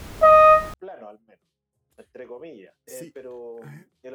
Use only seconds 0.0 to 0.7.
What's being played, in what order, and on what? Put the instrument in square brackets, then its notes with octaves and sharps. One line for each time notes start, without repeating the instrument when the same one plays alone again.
[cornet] D#5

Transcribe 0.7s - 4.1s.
plano al menos, entre comillas. Eh, pero el